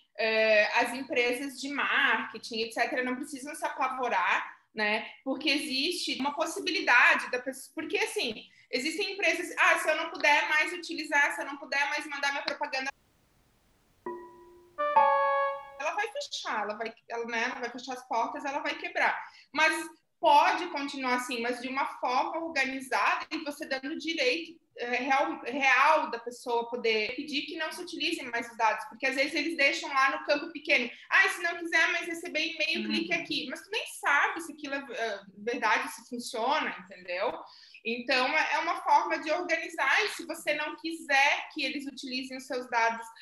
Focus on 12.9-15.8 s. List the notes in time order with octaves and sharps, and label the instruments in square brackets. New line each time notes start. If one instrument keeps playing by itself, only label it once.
[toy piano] F4
[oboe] D5
[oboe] C#5 [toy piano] G#5 A5